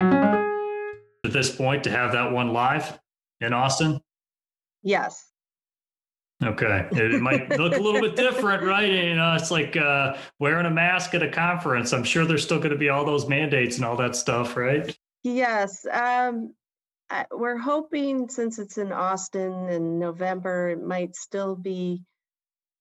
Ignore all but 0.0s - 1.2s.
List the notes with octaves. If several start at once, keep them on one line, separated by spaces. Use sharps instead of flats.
F#3
C#4
G#3
G#4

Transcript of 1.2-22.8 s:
at this point to have that one live in Austin? Yes. Okay. It might look a little bit different, right? You know, it's like uh, wearing a mask at a conference. I'm sure there's still going to be all those mandates and all that stuff, right? Yes. Um, I, we're hoping since it's in Austin in November, it might still be